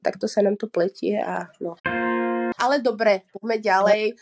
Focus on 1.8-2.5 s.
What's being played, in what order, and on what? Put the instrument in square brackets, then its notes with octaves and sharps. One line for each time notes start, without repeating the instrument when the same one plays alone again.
[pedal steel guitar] A#3 F4 C5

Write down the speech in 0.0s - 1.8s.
takto sa nám to pletie a no.